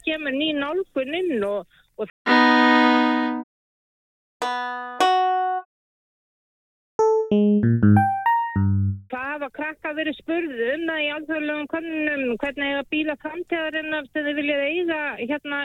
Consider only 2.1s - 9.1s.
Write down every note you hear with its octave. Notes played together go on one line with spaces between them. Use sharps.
B3 D#4
B3
F#4
A4
G#3
A#2
G#2
G5
A#5
G2